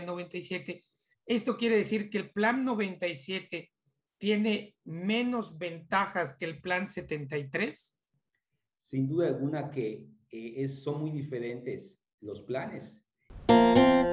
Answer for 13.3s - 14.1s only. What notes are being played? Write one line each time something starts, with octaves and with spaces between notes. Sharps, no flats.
F3 A#3
F3 C4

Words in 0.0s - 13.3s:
el 97, esto quiere decir que el plan 97 tiene menos ventajas que el plan 73? Sin duda alguna que eh, son muy diferentes los planes